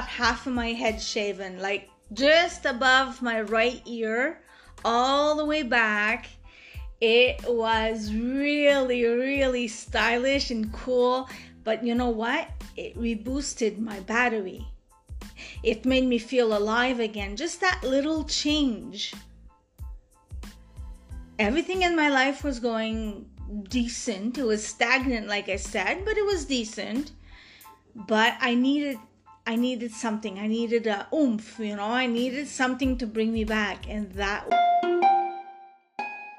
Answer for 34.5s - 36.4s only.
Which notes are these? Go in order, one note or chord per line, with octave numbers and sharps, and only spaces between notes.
F5
F4
G5
G#5